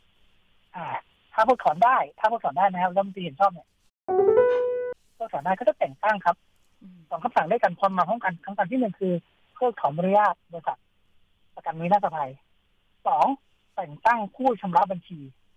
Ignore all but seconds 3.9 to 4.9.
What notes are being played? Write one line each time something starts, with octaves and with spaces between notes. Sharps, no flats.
F#4
G4
A4
B4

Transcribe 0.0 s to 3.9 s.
อ่าถ้าเพิกถอนได้ ถ้าเพิกถอนได้นะครับรัฐมนตรีเห็นชอบเนี่ย